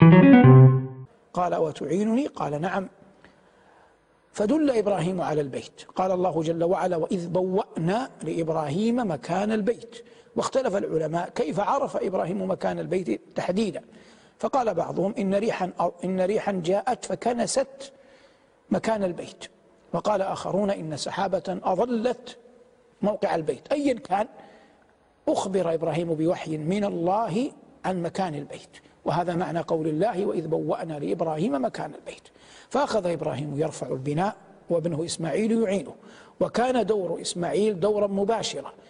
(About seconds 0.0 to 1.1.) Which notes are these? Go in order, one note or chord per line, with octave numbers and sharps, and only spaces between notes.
E3
F#3
C#4
B3
C3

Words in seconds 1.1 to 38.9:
قال وتعينني قال نعم. فدل إبراهيم على البيت. قال الله جل وعلا وإذ بوأنا لإبراهيم مكان البيت. واختلف العلماء كيف عرف إبراهيم مكان البيت تحديدا. فقال بعضهم إن ريحا إن ريحا جاءت فكنست مكان البيت. وقال آخرون إن سحابة أظلت موقع البيت. أيا كان أخبر إبراهيم بوحي من الله عن مكان البيت. وهذا معنى قول الله وإذ بوأنا لإبراهيم مكان البيت. فأخذ إبراهيم يرفع البناء وابنه إسماعيل يعينه. وكان دور إسماعيل دورا مباشرا.